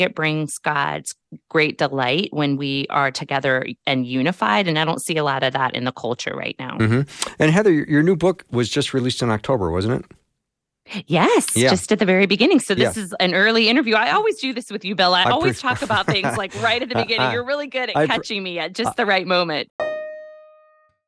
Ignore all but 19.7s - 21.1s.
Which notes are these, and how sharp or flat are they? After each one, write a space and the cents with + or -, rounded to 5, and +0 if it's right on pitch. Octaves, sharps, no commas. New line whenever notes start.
D#5 -15